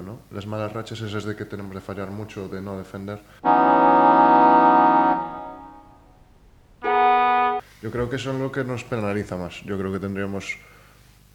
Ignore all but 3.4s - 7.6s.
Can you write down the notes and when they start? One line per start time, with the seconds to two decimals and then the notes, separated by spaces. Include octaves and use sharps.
3.44 E3 F#3 B3 C#4 D#4
6.84 B3 G#4 A#4 F#5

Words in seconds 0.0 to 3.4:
¿no? Las malas rachas esas de que tenemos de fallar mucho, de no defender.